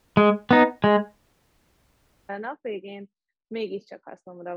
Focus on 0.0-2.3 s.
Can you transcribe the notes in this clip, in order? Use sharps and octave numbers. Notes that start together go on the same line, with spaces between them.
G#3
B3 D#4
G#3